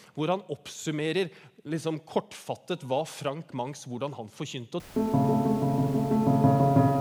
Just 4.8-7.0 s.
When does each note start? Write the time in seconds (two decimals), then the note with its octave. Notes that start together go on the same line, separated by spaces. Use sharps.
4.96 A3
5.13 C#3
5.29 A3
5.45 A3
5.62 C#3
5.78 C#3
5.94 A3
6.11 A3
6.26 C#3
6.44 C#3
6.60 C#3
6.76 C#3